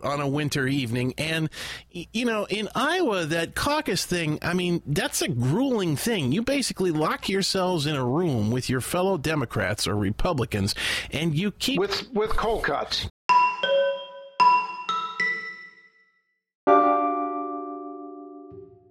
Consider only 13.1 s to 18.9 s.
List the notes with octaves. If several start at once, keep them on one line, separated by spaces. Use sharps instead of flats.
B5
C#5
B5
E6
B6
D4 F#4 G4 F5 D6